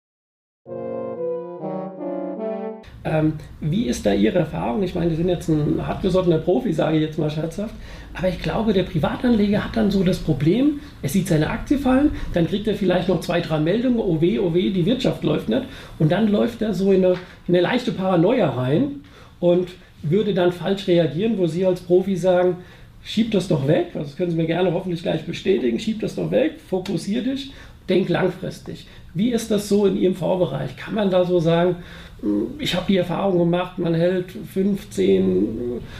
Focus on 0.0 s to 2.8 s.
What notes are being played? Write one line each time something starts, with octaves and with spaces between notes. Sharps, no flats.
F#2 A#2 C#3 F4 A#4 C5
F3 B4
D#3 F#3 G3
F3 F#3 C#4 D4 E4 F4
G3 A3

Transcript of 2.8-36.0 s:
Ähm, wie ist da Ihre Erfahrung? Ich meine, Sie sind jetzt ein hartgesottener Profi, sage ich jetzt mal scherzhaft. Aber ich glaube, der Privatanleger hat dann so das Problem, er sieht seine Aktie fallen, dann kriegt er vielleicht noch zwei, drei Meldungen, oh weh, oh weh, die Wirtschaft läuft nicht. Und dann läuft er so in eine, in eine leichte Paranoia rein und würde dann falsch reagieren, wo Sie als Profi sagen, schieb das doch weg, das können Sie mir gerne hoffentlich gleich bestätigen, schieb das doch weg, fokussier dich, denk langfristig. Wie ist das so in Ihrem Vorbereich? Kann man da so sagen, ich habe die Erfahrung gemacht, man hält 15